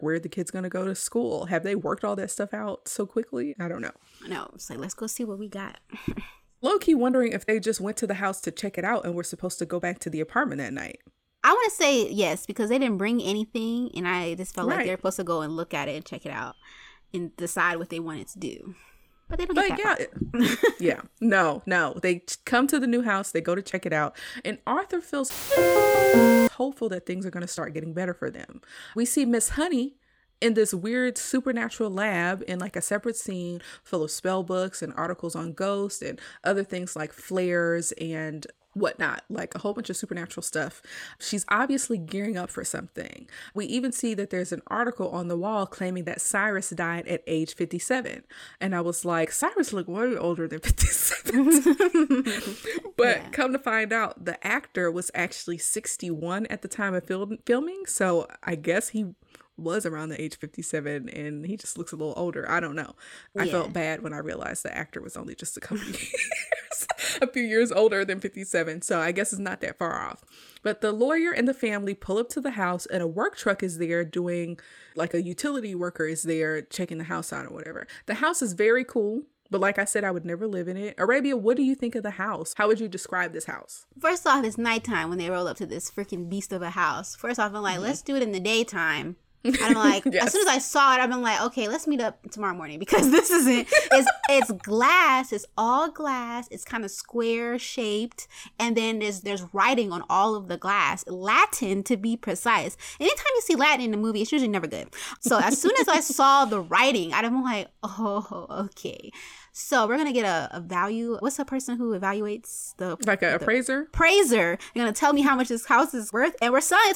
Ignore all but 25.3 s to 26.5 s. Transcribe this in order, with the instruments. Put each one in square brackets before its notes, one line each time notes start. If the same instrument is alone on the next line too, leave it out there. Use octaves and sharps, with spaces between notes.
[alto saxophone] C#5
[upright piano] F4 [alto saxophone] C5
[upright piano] G#4
G4
A#3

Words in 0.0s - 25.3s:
Where are the kids going to go to school? Have they worked all that stuff out so quickly? I don't know. No, it's like, let's go see what we got. Low key wondering if they just went to the house to check it out and were supposed to go back to the apartment that night. I want to say yes because they didn't bring anything, and I just felt Right. like they're supposed to go and look at it and check it out and decide what they wanted to do. But they don't But get yeah, that it- yeah, no, no. They come to the new house, they go to check it out, and Arthur feels